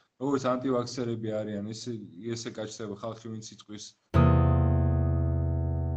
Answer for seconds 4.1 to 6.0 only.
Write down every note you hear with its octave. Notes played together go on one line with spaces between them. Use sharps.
E2 C3 A#3 D#6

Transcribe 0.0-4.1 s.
როგორც ანტივაქსერები არიან ის ესე გაჩნდება ხალხი ვინც იწვის